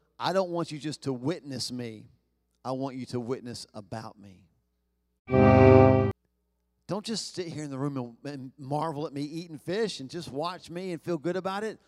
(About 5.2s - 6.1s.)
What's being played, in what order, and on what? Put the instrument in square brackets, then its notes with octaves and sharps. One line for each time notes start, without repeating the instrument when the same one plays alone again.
[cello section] E2 G#2 G4 [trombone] C3